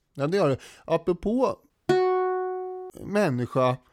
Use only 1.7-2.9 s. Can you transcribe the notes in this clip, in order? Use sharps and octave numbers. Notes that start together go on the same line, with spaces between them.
F#4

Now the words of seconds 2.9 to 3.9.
människa